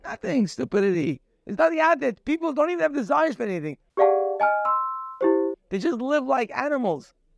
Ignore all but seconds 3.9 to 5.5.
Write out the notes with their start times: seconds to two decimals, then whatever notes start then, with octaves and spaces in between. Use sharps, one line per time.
3.97 G4 G#4 D5 F5 F#5 A5
4.40 D#5 G#5 A5 F6
4.65 C6 E6
5.21 E4 G4 C5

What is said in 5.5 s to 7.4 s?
They just live like animals.